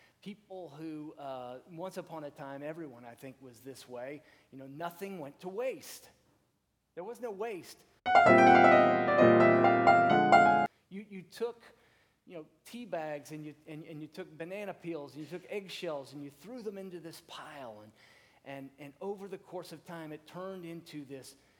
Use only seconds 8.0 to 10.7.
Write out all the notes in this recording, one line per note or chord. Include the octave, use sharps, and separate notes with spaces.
F#5
F5
A#2 G3 C4 F4 E5
G5
F#5
F5
E5
D#5
D5
A#2 G3 C4 F4 D#5
E5
F5
F5
D3 F3 G#3 F#5
F5
G#5